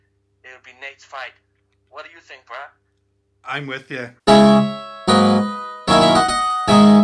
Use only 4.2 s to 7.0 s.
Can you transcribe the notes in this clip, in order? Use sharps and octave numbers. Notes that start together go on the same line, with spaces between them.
C#3 G#3 C#4 E4 C#5 E5
G#2 F#3 A#3 B4 D#5
F#2 D#3 A#3 C#4 E4 C#5 E5
C#5 E5
D#5 F#5
D#5 F#5
G#2 D#3 G#3 D#4 E5 G#5